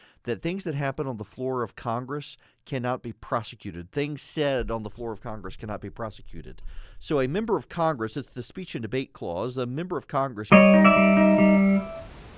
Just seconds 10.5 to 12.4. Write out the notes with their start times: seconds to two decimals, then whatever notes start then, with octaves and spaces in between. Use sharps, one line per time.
10.52 G3 C#5 D#5
10.74 D#4
10.84 D5 E5
10.96 G3
11.17 D#4
11.38 G3